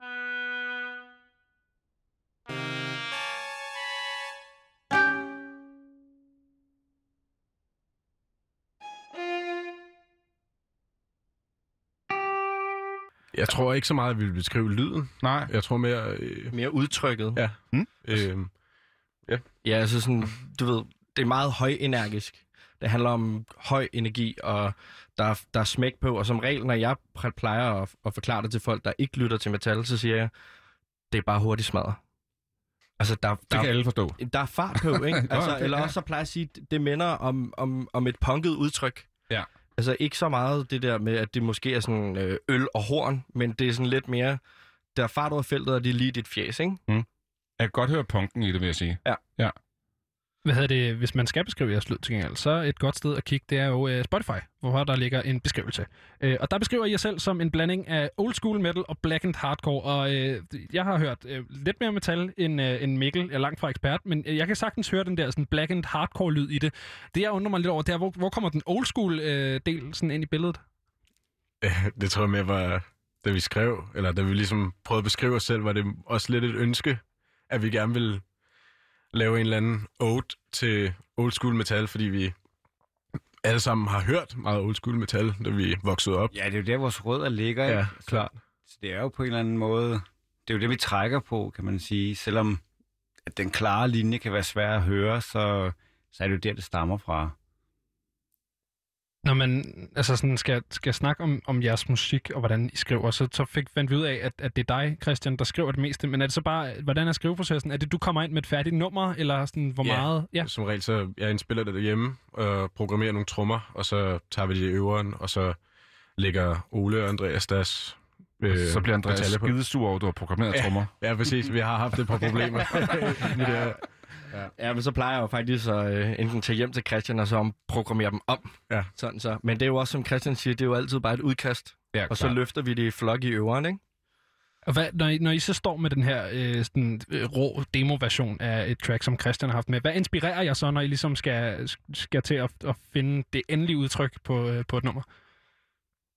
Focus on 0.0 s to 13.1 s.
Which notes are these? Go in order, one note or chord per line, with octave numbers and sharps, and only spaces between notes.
B3
C3 D#3 A#3
C#5 G#5 A5
B5
C#4 G4 G5
G#5
F4
G4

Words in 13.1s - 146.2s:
Jeg tror ikke så meget, at vi vil beskrive lyden. Nej. Jeg tror mere... Øh, Mere udtrykket. ja. Hmm? Øh, Ja, altså sådan, du ved, det er meget højenergisk. Det handler om høj energi, og der, er- der er smæk på. Og som regel, når jeg plejer at, at forklare det til folk, der ikke lytter til metal, så siger jeg, det er bare hurtigt smadret. Altså, der, Det der, kan alle forstå. der er fart på, ikke? Altså, okay, eller ja. også så plejer jeg at sige, det minder om, om, om et punket udtryk. Ja. Altså ikke så meget det der med, at det måske er sådan øh, øl og horn, men det er sådan lidt mere, der er fart over feltet, og det er lige dit fjes, ikke? Jeg kan godt høre punken i det, vil jeg sige. Ja. Ja. Hvad hedder det, hvis man skal beskrive jeres lyd til gengæld, så et godt sted at kigge, det er jo uh, Spotify, hvor der ligger en beskrivelse. Uh, og der beskriver I jer selv som en blanding af old school metal og black and hardcore, og uh, jeg har hørt uh, lidt mere metal end, uh, end Mikkel, jeg er langt fra ekspert, men uh, jeg kan sagtens høre den der sådan black and hardcore lyd i det. Det jeg undrer mig lidt over, det er, hvor, hvor kommer den old school uh, del sådan ind i billedet? det tror jeg mere var, da vi skrev, eller da vi ligesom prøvede at beskrive os selv, var det også lidt et ønske, at vi gerne ville lave en eller anden ode til old school metal, fordi vi alle sammen har hørt meget old school metal, da vi voksede op. Ja, det er jo der, vores rødder ligger. Ja, ikke? klart. Så det er jo på en eller anden måde, det er jo det, vi trækker på, kan man sige. Selvom at den klare linje kan være svær at høre, så, så er det jo der, det stammer fra. Når man altså sådan skal, skal snakke om, om jeres musik og hvordan I skriver, så, så fik, fandt vi ud af, at, at det er dig, Christian, der skriver det meste. Men er det så bare, hvordan er skriveprocessen? Er det, du kommer ind med et færdigt nummer, eller sådan, hvor Ja. meget? Ja. Som regel, så jeg indspiller det derhjemme og programmerer nogle trommer, og så tager vi det i øveren, og så lægger Ole og Andreas deres Øh, så bliver Andreas skidesur over, at du har programmeret Ja. trommer. Ja, præcis. Vi har haft et par problemer. med her. Ja, men så plejer jeg jo faktisk at øh, enten tage hjem til Christian, og så om- programmere dem om. Ja. Sådan så. Men det er jo også, som Christian siger, det er jo altid bare et udkast. Ja, og så løfter vi det i flok i øveren, ikke? Og hvad, når, I, når I så står med den her øh, sådan, øh, rå demo-version af et track, som Christian har haft med, hvad inspirerer jer så, når I ligesom skal, skal til at, at finde det endelige udtryk på, øh, på et nummer?